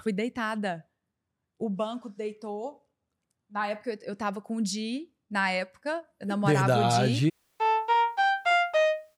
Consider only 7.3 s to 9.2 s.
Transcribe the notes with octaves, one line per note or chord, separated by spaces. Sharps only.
A4
A#4
G5
F5
D#5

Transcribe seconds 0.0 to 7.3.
Fui deitada. O banco deitou. Na época, eu, eu tava com o Di. Na época, eu namorava o Di.